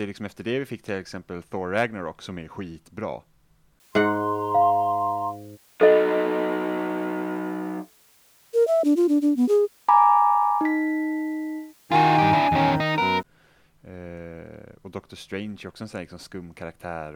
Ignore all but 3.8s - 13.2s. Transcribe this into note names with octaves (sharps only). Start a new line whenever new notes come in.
G#2 F#5 A#5 C6
F5
F#3 D#4 A4 D#5
A#4
E5
D4
F4
D4
D4
B3
G#4
G#5 A#5 B5 D6
D#4 B6
D#3 F4 F#4 G#5
G2 G4
D4 E4
E2 D#3 C#4
D#4
F#2 B3 A#4 B4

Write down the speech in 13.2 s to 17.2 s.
Eh, och Doctor Strange är också en sån här liksom skum karaktär